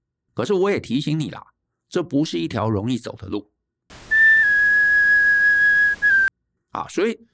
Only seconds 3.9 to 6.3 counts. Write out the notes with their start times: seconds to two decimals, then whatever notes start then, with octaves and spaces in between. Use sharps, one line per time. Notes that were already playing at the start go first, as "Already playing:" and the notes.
4.11 A6
4.43 G#6
6.02 G#6
6.10 G6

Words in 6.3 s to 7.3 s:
啊，所以。